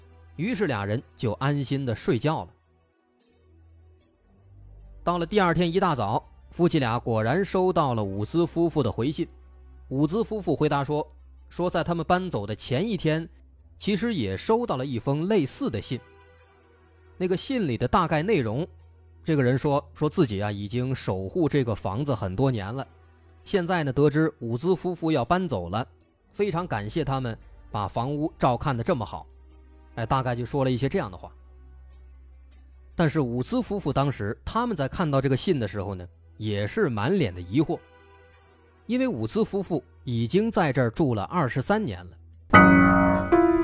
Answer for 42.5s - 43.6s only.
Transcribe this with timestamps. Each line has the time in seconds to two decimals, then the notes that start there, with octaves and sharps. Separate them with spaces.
42.53 A1 F#2 D#6 F#6 B6 C#7
43.32 E4 F4